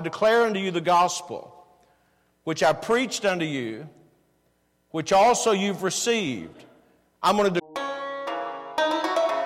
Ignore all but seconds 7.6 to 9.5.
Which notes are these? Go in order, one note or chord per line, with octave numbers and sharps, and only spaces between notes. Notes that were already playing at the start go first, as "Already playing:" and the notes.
Already playing: D#3
C#4
C#3 E3 A#3
D#4
E4
F#4
E5
C#3